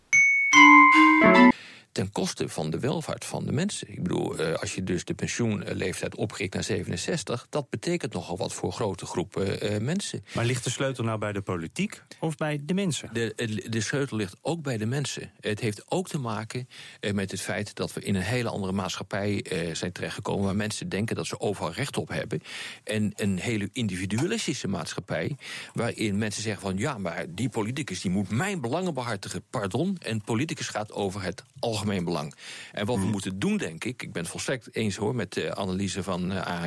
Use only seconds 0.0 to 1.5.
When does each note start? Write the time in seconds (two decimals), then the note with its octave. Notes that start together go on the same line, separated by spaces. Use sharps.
0.13 C#7
0.53 D4 B5 C6 C7
0.94 D#4
1.21 F#3 A3 E4
1.35 B3 A5 B5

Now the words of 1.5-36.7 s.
ten koste van de welvaart van de mensen. Ik bedoel, eh, als je dus de pensioenleeftijd opkrikt naar 67, dat betekent nogal wat voor grote groepen eh, mensen. Maar ligt de sleutel nou bij de politiek of bij de mensen? De, de sleutel ligt ook bij de mensen. Het heeft ook te maken eh, met het feit dat we in een hele andere maatschappij eh, zijn terechtgekomen. waar mensen denken dat ze overal recht op hebben. En een hele individualistische maatschappij. waarin mensen zeggen van ja, maar die politicus die moet mijn belangen behartigen. Pardon. En politicus gaat over het algemeen belang. En wat we moeten doen, denk ik. Ik ben het volstrekt eens hoor met de analyse van eh A.